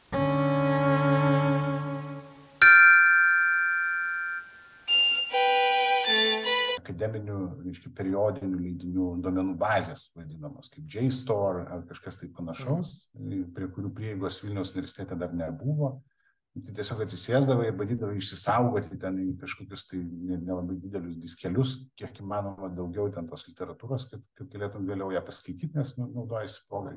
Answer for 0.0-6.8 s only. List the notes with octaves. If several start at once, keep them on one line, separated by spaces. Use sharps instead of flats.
D3 C#4
F6 G6 A6 D7
F6
B4 G5
A3 A6
B4 B5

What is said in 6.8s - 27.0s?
akademinių, reiškia, periodinių leidinių duomenų bazės, vadinamos kaip JSTOR ar kažkas tai panašaus, mhm. prie kurių prieigos Vilniaus universitete dar nebuvo. Tai tiesiog atsisėsdavai ir bandydavai išsisaugoti ten į kažkokius tai nelabai ne didelius diskelius, kiek įmanoma daugiau ten tos literatūros, kad, kad galėtum vėliau ją paskaityti, nes nu, naudojasi progą